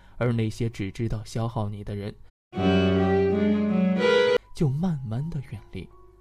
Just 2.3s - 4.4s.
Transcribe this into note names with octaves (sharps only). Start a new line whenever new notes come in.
F#2 G3 F#4
G4
G#3 D4
F#3
G#4 A#4 B4